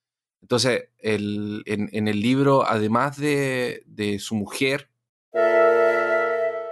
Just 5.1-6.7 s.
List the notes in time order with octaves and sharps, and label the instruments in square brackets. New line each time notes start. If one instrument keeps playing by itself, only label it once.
[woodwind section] A#2 A4 A#4 E5